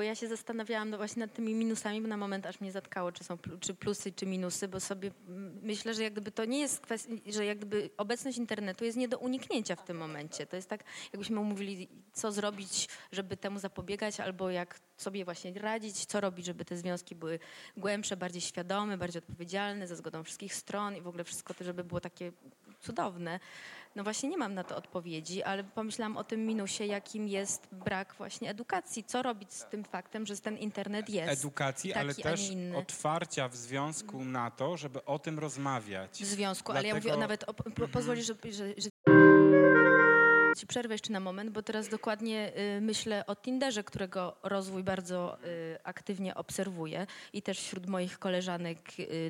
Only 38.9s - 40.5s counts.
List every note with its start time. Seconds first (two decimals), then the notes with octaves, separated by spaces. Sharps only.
39.07 D#3 G3 C5
39.52 C#5
39.63 C5
39.74 A#4
39.85 C5
39.98 A#4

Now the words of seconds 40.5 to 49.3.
ci przerwę jeszcze na moment, bo teraz dokładnie y, myślę o Tinderze, którego rozwój bardzo y, aktywnie obserwuję i też wśród moich koleżanek y,